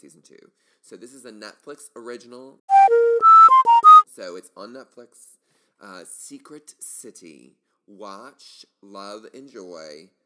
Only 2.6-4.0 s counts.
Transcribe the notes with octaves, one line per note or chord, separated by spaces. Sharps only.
G5
A#4
E6
C6
A#5
D#6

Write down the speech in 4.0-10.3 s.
So it's on Netflix. Uh, Secret City. Watch, love, enjoy.